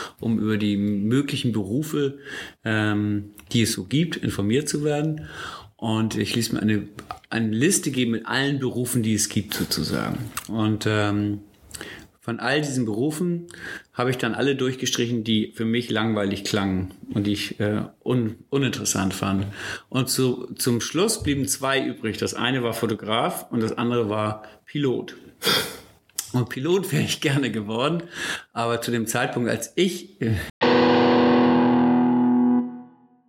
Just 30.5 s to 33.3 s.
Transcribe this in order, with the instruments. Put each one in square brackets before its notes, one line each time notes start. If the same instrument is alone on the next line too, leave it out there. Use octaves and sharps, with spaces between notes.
[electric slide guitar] B3 E4 F#4 A#4 B4